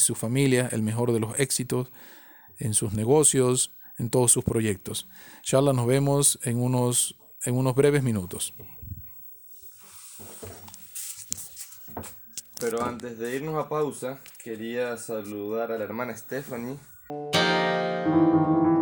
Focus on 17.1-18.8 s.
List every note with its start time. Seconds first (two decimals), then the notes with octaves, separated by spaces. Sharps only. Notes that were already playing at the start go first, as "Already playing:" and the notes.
Already playing: D3
17.33 F3 A#3 D#4 G4
18.06 D#3
18.12 E3
18.33 D#3
18.45 D#3
18.53 E3
18.64 E3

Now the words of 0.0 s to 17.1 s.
su familia el mejor de los éxitos en sus negocios, en todos sus proyectos. Inshallah nos vemos en unos, en unos breves minutos. Pero antes de irnos a pausa, quería saludar a la hermana Stephanie,